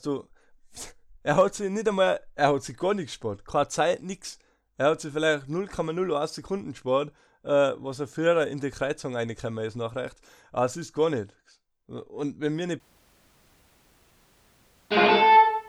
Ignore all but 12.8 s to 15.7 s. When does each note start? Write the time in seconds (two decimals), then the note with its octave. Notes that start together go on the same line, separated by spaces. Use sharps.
14.92 G#3
14.97 F4
15.03 G#3
15.09 A4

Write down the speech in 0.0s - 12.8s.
du er hat sich nicht einmal, er hat sich gar nicht gespart. Keine Zeit, nix. Er hat sich vielleicht 0,01 Sekunden gespart, äh, was er früher in die Kreuzung reingekommen ist nach rechts. Aber es ist gar nicht. Und wenn wir nicht